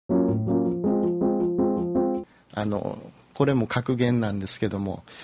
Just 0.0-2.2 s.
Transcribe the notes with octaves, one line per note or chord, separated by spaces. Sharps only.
F#3 A#3 C#4 F4
A2
F#3 A#3 C#4 F4
F3
G#3 C4 F4
F3
G#3 C4 F4
F3
G#3 C4 F4
F3
G#3 C4 F4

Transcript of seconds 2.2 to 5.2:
あのこれも格言なんですけども